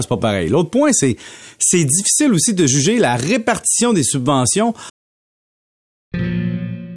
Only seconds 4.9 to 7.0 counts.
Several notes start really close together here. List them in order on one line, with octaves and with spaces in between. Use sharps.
F3 A#2 F#3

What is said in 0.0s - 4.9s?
c'est pas pareil. L'autre point, c'est, c'est difficile aussi de juger la répartition des subventions